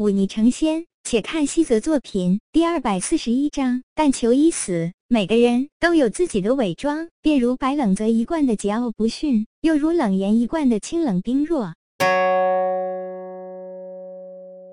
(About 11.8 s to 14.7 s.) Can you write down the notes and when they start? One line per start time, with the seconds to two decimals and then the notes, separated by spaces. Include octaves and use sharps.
12.00 F#3 C#5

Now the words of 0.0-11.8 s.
忤逆成仙。且看西泽作品第二百四十一章：但求一死。每个人都有自己的伪装，便如白冷泽一贯的桀骜不驯，又如冷言一贯的清冷冰弱。